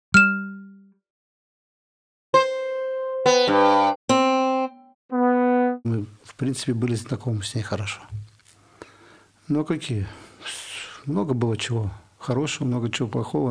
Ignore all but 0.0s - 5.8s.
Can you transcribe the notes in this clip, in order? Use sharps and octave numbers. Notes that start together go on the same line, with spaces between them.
G3 F6 E7
C5
B3
G2
C4
B3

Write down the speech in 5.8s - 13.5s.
мы, в принципе, были знакомы с ней хорошо. Ну, какие? Много было чего хорошего, много чего плохого,